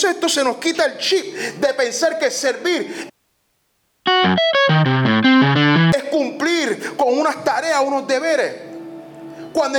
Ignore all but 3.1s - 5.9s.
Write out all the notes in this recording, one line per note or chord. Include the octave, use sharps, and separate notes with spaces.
F#4
F#2
E5
C#5
D#3
C3
A2
C4
C#3
D3
E3